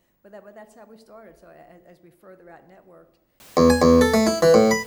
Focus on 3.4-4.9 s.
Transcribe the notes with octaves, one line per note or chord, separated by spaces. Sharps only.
E2
G#5
E2
A4
A3
E4
E3
A2
B5